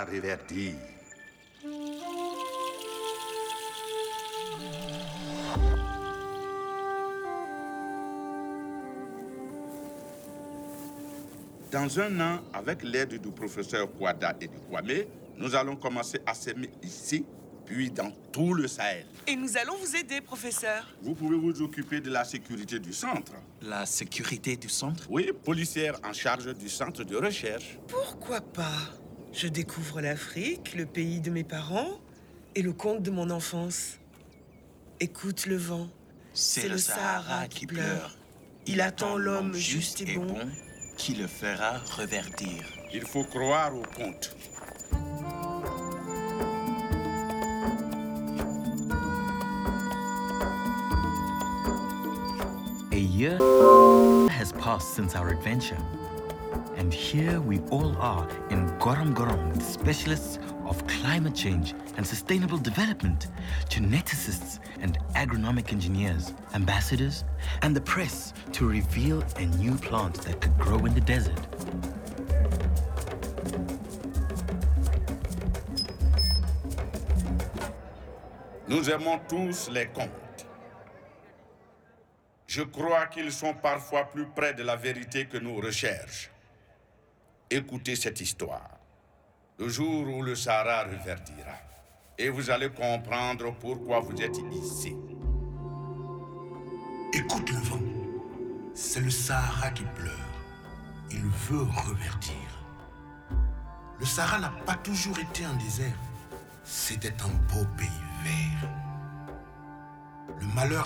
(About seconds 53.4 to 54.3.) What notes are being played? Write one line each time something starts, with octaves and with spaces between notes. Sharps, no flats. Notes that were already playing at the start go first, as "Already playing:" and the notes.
Already playing: C3
A#2